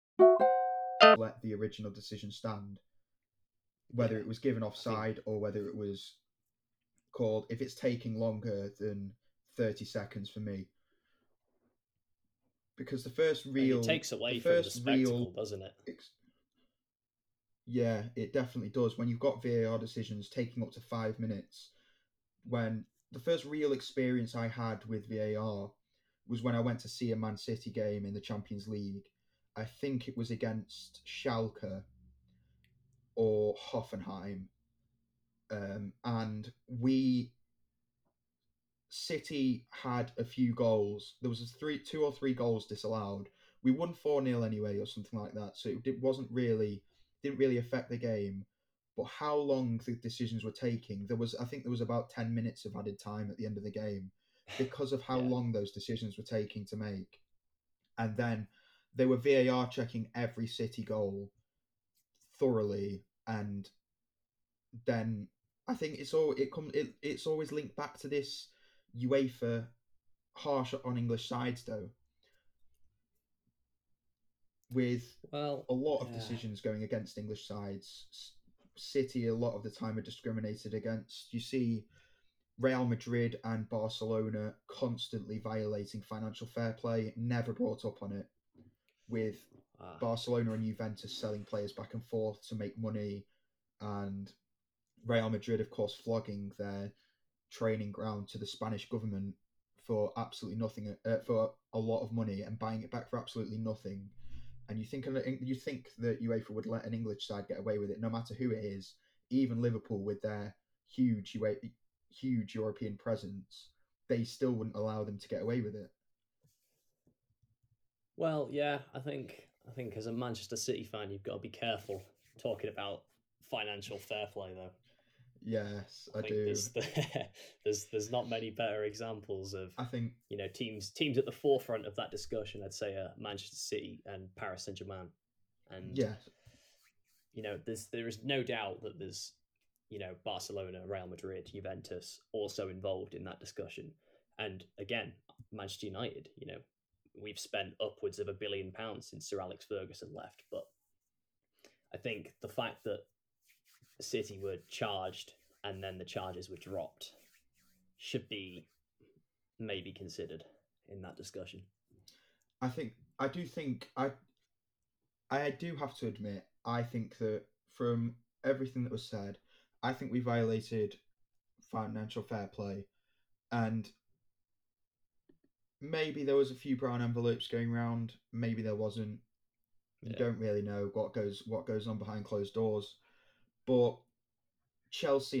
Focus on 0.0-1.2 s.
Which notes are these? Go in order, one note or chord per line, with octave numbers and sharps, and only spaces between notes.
F#4 E5
C5 F#5
A3 D#5 F5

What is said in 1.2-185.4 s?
let the original decision stand. Whether yeah. it was given offside think... or whether it was called, if it's taking longer than 30 seconds for me. Because the first real. It takes away the from the spectacle, real, doesn't it? Yeah, it definitely does. When you've got VAR decisions taking up to five minutes, when the first real experience I had with VAR was when I went to see a Man City game in the Champions League. I think it was against Schalke or Hoffenheim. Um, and we City had a few goals. There was three, two or three goals disallowed. We won four 0 anyway, or something like that. So it wasn't really didn't really affect the game. But how long the decisions were taking, there was I think there was about ten minutes of added time at the end of the game, because of how yeah. long those decisions were taking to make. And then they were VAR checking every City goal thoroughly, and then I think it's all it comes it, it's always linked back to this UEFA harsh on English sides though. With well, a lot of yeah. decisions going against English sides City a lot of the time are discriminated against. You see Real Madrid and Barcelona constantly violating financial fair play, never brought up on it. With Ah, Barcelona and Juventus selling players back and forth to make money, and Real Madrid, of course, flogging their training ground to the Spanish government for absolutely nothing, uh, for a lot of money, and buying it back for absolutely nothing. And you think you think that UEFA would let an English side get away with it, no matter who it is, even Liverpool with their huge huge European presence, they still wouldn't allow them to get away with it. well, yeah, I think I think as a Manchester City fan, you've got to be careful talking about financial fair play, though. Yes, I, I, do. there's there's there's not many better examples of I think you know teams teams at the forefront of that discussion. I'd say uh, Manchester City and Paris Saint Germain, and yeah, you know there's there is no doubt that there's you know Barcelona, Real Madrid, Juventus also involved in that discussion, and again Manchester United. You know we've spent upwards of a billion pounds since Sir Alex Ferguson left, but I think the fact that City were charged and then the charges were dropped should be maybe considered in that discussion. I think I do think I I do have to admit I think that from everything that was said, I think we violated financial fair play, and maybe there was a few brown envelopes going around. Maybe there wasn't. You Yeah. don't really know what goes what goes on behind closed doors, but Chelsea